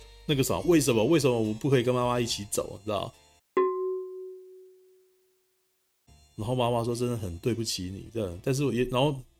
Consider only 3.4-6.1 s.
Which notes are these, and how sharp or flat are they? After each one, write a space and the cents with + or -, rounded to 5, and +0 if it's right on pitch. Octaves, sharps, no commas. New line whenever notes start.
F#4 +10